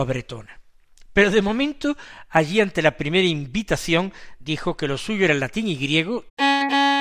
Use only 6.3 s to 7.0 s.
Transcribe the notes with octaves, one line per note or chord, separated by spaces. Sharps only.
C#4
C#4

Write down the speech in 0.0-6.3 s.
bretona. Pero de momento, allí ante la primera invitación, dijo que lo suyo era el latín y griego,